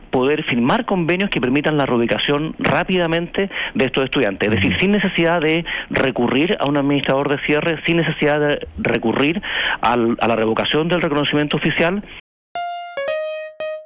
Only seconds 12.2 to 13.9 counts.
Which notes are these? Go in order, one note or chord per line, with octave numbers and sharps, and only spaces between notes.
F5
C#5
D#5
D#5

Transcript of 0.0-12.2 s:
poder firmar convenios que permitan la reubicación rápidamente de estos estudiantes. Es decir, sin necesidad de recurrir a un administrador de cierre, sin necesidad de recurrir a la revocación del reconocimiento oficial,